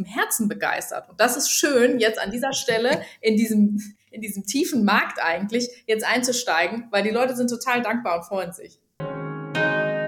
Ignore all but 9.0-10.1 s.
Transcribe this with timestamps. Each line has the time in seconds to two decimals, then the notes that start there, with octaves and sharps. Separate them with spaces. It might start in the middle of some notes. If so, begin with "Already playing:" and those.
Already playing: D#3 G#3 C4 C#4 F#4
9.54 D#3 G#3 C4 D#4 F#4